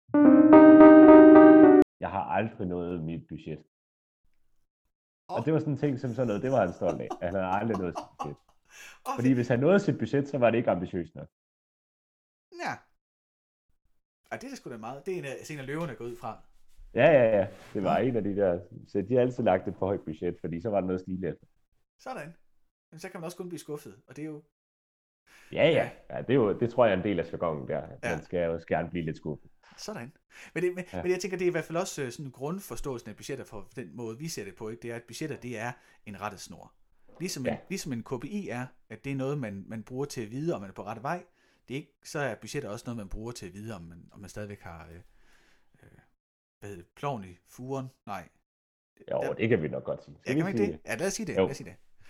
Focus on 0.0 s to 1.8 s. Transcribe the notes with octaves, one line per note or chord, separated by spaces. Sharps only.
D4
C4 D#4
D#4 G4
D#4 G4
F#4
D#4 G4
D#4 G4
D4 F#4